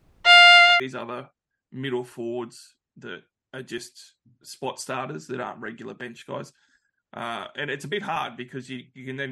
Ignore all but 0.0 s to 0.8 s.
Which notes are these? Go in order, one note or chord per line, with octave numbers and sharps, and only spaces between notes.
F5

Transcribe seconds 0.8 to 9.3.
these other middle forwards that are just spot starters that aren't regular bench guys. Uh, and it's a bit hard because you, you can then